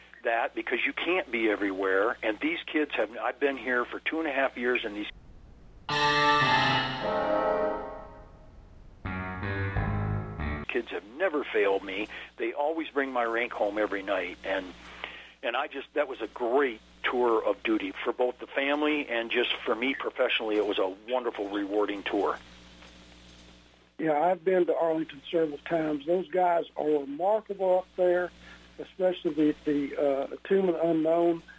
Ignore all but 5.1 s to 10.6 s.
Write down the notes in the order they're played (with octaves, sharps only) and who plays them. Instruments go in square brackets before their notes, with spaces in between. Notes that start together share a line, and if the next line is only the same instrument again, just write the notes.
[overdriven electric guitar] D3 [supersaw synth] A5 A#6
[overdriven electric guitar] C3 G#4
[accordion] F3 G#3 A3 C4 C#4 D#4
[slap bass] F#2
G2
G#1
D2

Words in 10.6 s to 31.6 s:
kids have never failed me. They always bring my rank home every night. And, and I just, that was a great tour of duty for both the family and just for me professionally. It was a wonderful, rewarding tour. Yeah, I've been to Arlington several times. Those guys are remarkable up there, especially the the uh, Tomb of the Unknown